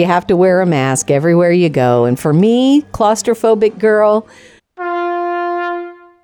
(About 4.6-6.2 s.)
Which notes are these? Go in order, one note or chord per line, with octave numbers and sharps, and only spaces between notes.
F4